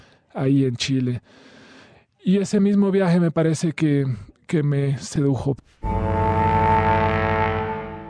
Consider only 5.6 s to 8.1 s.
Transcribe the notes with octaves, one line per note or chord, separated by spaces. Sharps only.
G#1 F#2 A2 D#3 G#3 A5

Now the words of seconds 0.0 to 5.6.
ahí en Chile. Y ese mismo viaje me parece que, que me sedujo.